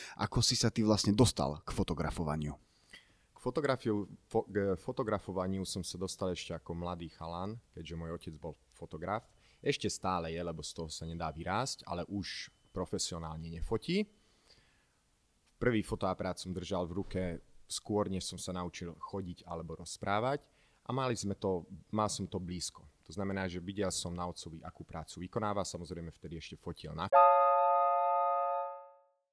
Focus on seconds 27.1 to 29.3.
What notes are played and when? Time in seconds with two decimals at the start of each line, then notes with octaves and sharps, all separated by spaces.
27.12 C#5 F5 A5 D#6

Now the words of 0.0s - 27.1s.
Ako si sa ty vlastne dostal k fotografovaniu? K, fotografiu, fo, k fotografovaniu som sa dostal ešte ako mladý chalan, keďže môj otec bol fotograf. Ešte stále je, lebo z toho sa nedá vyrásť, ale už profesionálne nefotí. Prvý fotoaparát som držal v ruke skôr, než som sa naučil chodiť alebo rozprávať a mali sme to, mal som to blízko. To znamená, že videl som na otcovi, akú prácu vykonáva, samozrejme vtedy ešte fotil na